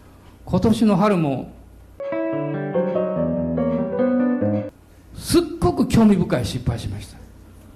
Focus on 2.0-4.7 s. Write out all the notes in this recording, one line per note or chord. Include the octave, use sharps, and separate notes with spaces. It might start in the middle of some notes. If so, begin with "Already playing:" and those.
Already playing: C#5
E4
D3
G3
F#3 C5
F#3 D#5
E2 D5
E2
A#3 C#5
G3
B4
B3 C5
D4
G#2 C5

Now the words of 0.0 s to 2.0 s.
今年の春も